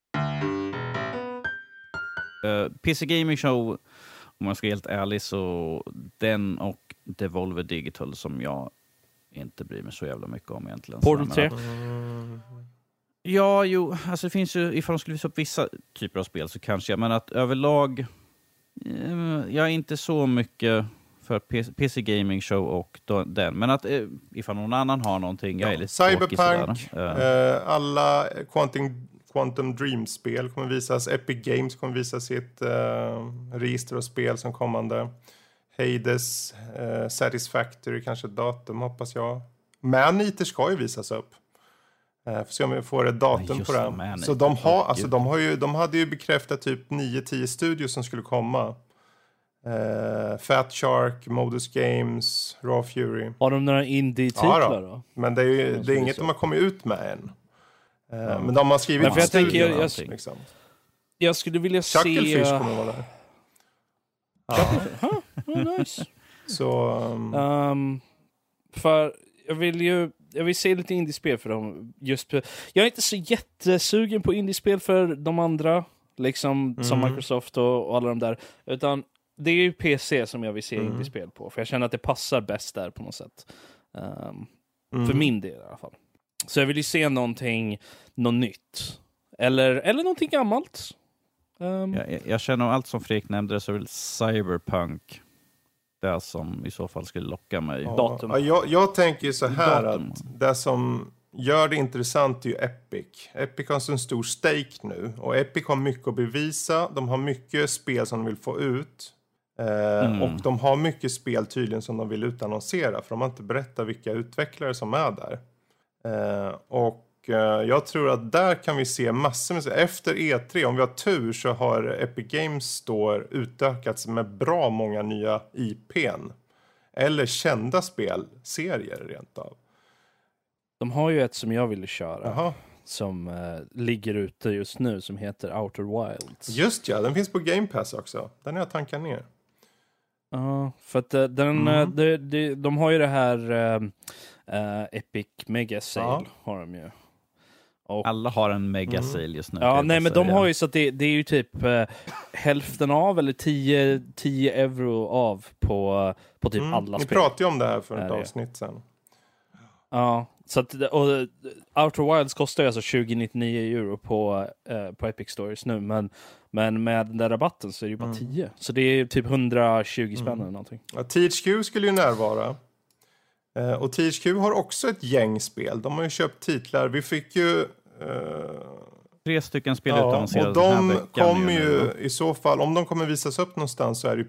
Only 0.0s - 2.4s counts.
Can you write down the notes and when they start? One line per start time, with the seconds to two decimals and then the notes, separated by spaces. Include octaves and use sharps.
0.14 D2
0.41 G2
0.73 E1
0.94 A1
1.13 B3
1.44 G6
1.94 F6
2.17 F#6